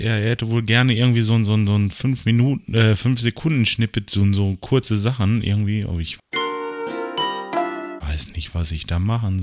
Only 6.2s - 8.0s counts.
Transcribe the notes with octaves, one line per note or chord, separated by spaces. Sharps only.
D4 F#4 A#4 C6 C7
C4 E4 F4
G3 D#5 A#5 B5
D4 E4 F4 E5 F5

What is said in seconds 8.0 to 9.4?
weiß nicht, was ich da machen